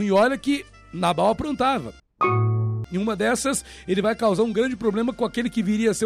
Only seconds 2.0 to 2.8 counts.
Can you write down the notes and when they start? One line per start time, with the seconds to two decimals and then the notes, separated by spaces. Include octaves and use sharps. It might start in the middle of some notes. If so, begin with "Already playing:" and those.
2.21 A2 F#4 C#6 D#6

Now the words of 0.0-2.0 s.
E olha que Nabal aprontava.